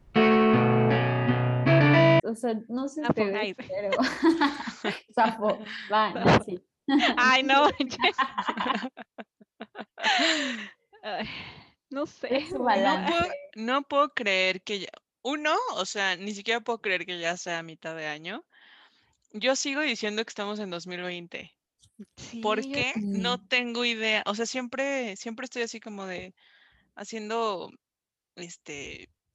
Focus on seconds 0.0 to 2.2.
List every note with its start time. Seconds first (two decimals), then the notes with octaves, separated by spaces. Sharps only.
0.16 A3 F#4
0.54 B2
0.91 C#4
1.28 B2
1.66 C#3 E4
1.81 D4
1.94 E4